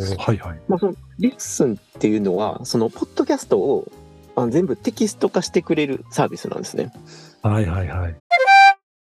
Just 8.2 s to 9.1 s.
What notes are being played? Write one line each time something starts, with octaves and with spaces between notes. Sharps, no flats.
F5
C5
G5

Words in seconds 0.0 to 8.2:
はいはい。まあ、そのリッスンっていうのは、そのポッドキャストをあ全部テキスト化してくれるサービスなんですね。はいはいはい。